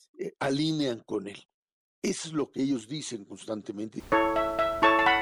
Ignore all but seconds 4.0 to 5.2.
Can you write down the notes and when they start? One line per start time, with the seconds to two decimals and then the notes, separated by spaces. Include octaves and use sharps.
4.12 E4 A4 C#5
4.36 E5
4.59 E5
4.82 E4 A4 C#5 A5 C#6
4.99 A5
5.06 F#5 B5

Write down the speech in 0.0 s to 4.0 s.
eh, alinean con él. Eso es lo que ellos dicen constantemente.